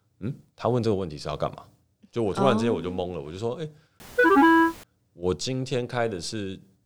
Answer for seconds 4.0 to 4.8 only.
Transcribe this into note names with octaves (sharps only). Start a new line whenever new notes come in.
B4
E4
G4
C#4
E4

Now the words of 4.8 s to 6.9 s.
我今天开的是